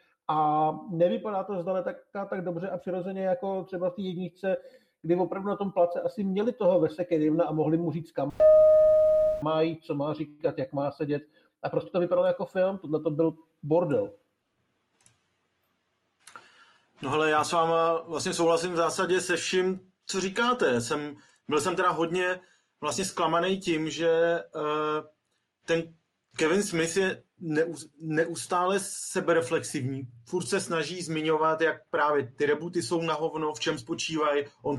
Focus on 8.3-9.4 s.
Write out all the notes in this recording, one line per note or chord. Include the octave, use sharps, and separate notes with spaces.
D#5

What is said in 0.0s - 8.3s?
A nevypadá to zdale tak, tak dobře a přirozeně jako třeba v té jedničce, kdy opravdu na tom place asi měli toho Vese Kedivna a mohli mu říct, kam